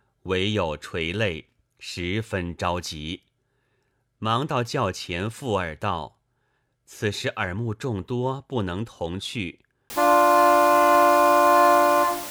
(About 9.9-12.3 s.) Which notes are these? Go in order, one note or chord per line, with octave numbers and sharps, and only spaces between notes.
D4 F4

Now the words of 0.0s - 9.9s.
唯有垂泪，十分着急，忙到轿前附耳道。此时耳目众多，不能同去。